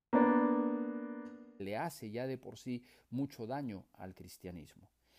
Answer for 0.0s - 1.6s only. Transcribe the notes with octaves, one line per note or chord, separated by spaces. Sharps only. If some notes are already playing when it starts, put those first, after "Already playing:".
A#3 B3 D4 D5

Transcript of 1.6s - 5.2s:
le hace ya de por sí mucho daño al cristianismo.